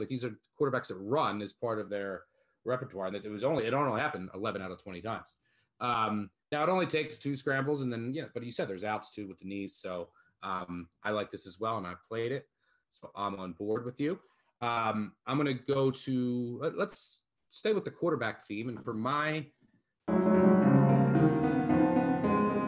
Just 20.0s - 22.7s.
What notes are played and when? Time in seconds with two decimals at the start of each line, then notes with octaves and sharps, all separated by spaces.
20.08 F#3 G#3 E4
20.26 F#3 G#3
20.34 G3
20.44 F#3 G#3
20.62 C#3 F3 G3
20.89 A#3
21.15 D#3
21.43 B3
21.69 D#3 F3 B3
21.96 B3
22.24 G#3
22.50 G#3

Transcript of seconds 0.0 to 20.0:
Like these are quarterbacks that run as part of their repertoire. That it was only, it only happened 11 out of 20 times. Um, now it only takes two scrambles and then, yeah, but you said there's outs too with the knees. So um, I like this as well. And I played it. So I'm on board with you. Um, I'm going to go to, let's stay with the quarterback theme. And for my